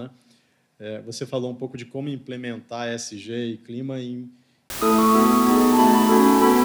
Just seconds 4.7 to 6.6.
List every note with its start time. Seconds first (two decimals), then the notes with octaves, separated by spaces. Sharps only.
4.82 A3 E4 A4 D#6
4.98 C#6
5.15 B3 F#4 A4
5.46 B3 D#4 G#4
5.73 A5
5.78 A3 D#4 F#4 B5
5.94 B5
6.09 C#4 F#4 A4
6.42 B3 F#4 A4 B5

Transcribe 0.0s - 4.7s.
Né? É, você falou um pouco de como implementar ESG e clima em